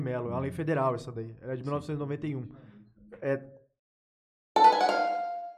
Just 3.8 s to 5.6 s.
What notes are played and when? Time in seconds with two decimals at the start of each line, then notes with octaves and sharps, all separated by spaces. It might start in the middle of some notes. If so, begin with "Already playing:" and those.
4.56 A4
4.64 B4
4.72 G#5
4.81 F#5
4.89 F5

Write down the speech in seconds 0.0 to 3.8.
Mello. É uma lei federal essa daí. Era de 1991. É,